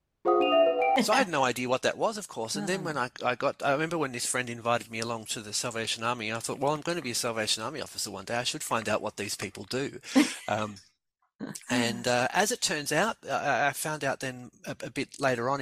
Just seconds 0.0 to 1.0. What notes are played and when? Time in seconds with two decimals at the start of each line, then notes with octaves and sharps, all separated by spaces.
0.25 F4 G#4 C5 F5 F#5 D#6
0.40 D4 D#7 F7
0.52 E5
0.66 B4
0.79 F#5 G5 D7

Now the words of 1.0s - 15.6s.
So I had no idea what that was, of course. And then uh-huh. when I, I got, I remember when this friend invited me along to the Salvation Army. I thought, well, I'm going to be a Salvation Army officer one day. I should find out what these people do. Um, and uh, as it turns out, I found out then a, a, bit later on